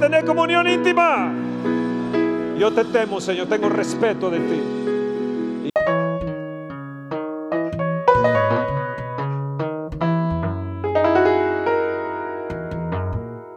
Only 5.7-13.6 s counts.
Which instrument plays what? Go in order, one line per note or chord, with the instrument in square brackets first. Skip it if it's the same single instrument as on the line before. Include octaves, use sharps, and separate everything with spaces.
[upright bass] D#3 [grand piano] D#5
[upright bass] E3 [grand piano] C#5
[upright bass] E3
D#3
C#3
D#3
[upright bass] E3 [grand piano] D#5
[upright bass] E3
[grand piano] C#5
B4
[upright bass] A#2
[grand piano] D#5
[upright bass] G#2 [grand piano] C#5
[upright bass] A#2
B2
C#3
B2
B2
C#3
D#3
D#3
[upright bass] E3 [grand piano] E4
[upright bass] E2
F#2
[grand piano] G#4
D#4
E4
F#4
G#4
A#4
[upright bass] E2
E2
F#2
A#2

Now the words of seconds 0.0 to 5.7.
tener comunión íntima. Yo te temo, Señor. Tengo respeto de ti.